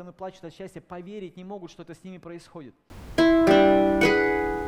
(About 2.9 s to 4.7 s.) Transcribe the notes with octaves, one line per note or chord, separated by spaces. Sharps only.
E4 C6
G3 D4
G#4 B4 F#5